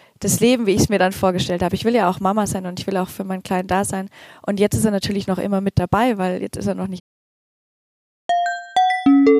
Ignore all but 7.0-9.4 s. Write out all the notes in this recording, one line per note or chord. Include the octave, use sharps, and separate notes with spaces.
F5
G6
F#5
B6
C#4
A4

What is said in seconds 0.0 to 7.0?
das Leben, wie ich es mir dann vorgestellt habe. Ich will ja auch Mama sein und ich will auch für meinen Kleinen da sein. Und jetzt ist er natürlich noch immer mit dabei, weil jetzt ist er noch nicht